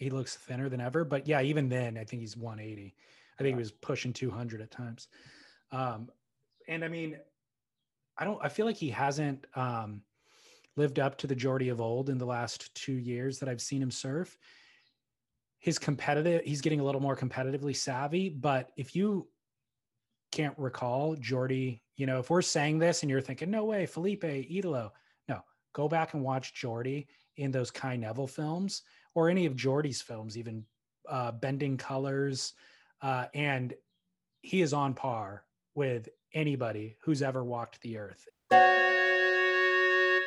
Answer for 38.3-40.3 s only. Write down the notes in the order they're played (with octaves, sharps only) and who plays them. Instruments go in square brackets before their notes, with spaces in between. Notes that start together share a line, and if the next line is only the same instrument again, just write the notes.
[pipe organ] F#4 C#5 [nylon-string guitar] C5 F5 F#5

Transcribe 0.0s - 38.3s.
He looks thinner than ever, but yeah, even then, I think he's 180. I think he was pushing 200 at times. Um, and I mean, I don't. I feel like he hasn't um, lived up to the Jordy of old in the last two years that I've seen him surf. His competitive, he's getting a little more competitively savvy. But if you can't recall Jordy, you know, if we're saying this and you're thinking, no way, Filipe, Toledo, no, go back and watch Jordy in those Kai Neville films or any of Jordy's films, even uh, Bending Colors. Uh, and he is on par with anybody who's ever walked the earth.